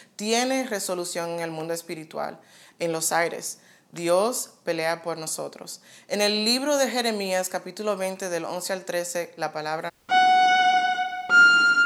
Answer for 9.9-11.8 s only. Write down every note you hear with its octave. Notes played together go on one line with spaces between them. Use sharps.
F#5
F6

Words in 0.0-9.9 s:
tiene resolución en el mundo espiritual, en los aires. Dios pelea por nosotros. En el libro de Jeremías capítulo 20 del 11 al 13, la palabra